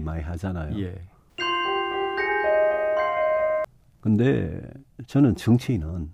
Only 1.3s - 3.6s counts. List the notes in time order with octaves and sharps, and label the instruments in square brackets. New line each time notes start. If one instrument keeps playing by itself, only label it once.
[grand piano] F4 [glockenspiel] C6 G6 C7 F7
[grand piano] G4
G4
[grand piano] G#4 [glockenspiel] G6 A#6 C#7
[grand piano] D#5
D#5
[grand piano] F5 [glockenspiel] C6 G6 C7
[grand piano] D#5
D#5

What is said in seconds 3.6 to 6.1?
근데 저는 정치인은